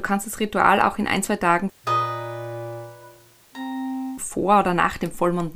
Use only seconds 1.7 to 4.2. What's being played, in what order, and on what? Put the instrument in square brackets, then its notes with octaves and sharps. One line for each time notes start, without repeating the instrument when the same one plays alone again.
[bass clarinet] A#2 [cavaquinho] B4 D#5 A#5
[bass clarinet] C4 [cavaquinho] A#5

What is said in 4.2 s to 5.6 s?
vor oder nach dem Vollmond